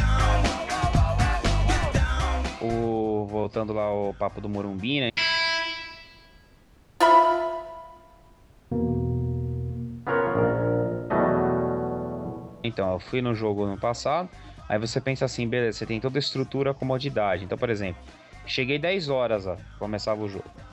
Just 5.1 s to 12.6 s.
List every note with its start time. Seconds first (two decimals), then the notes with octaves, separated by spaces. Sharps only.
5.18 E4
7.00 F4 E5 B5
8.72 E2 B2 A#3
10.07 B3 C#4 F4 A#4 C#5 F#5
10.35 A#1 A#4
11.10 E2 B2 F#3 G3 A3 D#5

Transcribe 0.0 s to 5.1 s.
O, voltando lá ao papo do Morumbi, né?